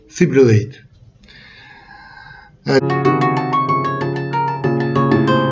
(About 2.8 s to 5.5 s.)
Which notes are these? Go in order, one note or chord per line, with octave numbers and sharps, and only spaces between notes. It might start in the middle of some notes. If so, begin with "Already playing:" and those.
Already playing: C#3 F3
F#4
C3 D#3 F#4
F#4
A5
C#6
C#3 F3 C#6
C#5
C#3 F3 A5
A5
A#4
A5
A#2 C#3 A5
A5
A#2 C#3 C#5
A2 C3 A5
C5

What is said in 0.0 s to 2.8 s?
fibrillate. Uh,